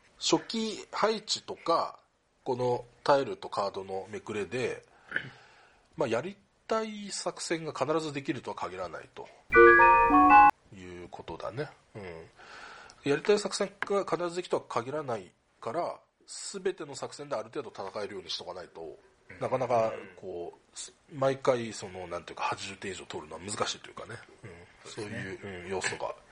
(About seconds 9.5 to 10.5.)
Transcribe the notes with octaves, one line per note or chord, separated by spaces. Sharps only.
F4 A#4 D6 F#6 B6 D7
G#6
C5 A#5 D6 A6 D#7
D4 F#5 C#6
G#5 C6 F#6 B6 E7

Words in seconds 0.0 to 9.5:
初期配置とか、このタイルとカードのめくれで、まあやりたい作戦が必ずできるとは限らないと